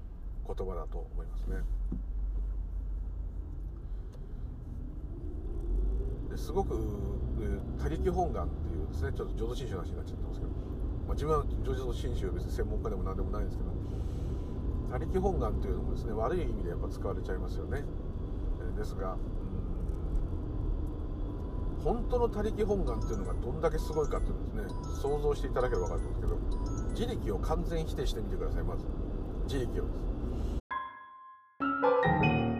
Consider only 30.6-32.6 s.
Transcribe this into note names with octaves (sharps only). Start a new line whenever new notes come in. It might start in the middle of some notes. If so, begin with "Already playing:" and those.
C6 G#6
C#4 E6 F6
B4 C5 G#5 A5 D6
D1 D#2 G#4 G5 A5 A#6
D#1 A#3 G#4 F#5 D#7 F#7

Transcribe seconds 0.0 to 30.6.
言葉だと思いますね。ですごく「他力本願」っていうですねちょっと浄土真宗の話になっちゃってますけど、まあ、自分は浄土真宗別に専門家でも何でもないんですけど「他力本願」というのもですね悪い意味でやっぱ使われちゃいますよね。ですが本当の他力本願っていうのがどんだけすごいかっていうのですね想像していただければ分かると思うんですけど。自力を完全否定してみてくださいまず。自力をです。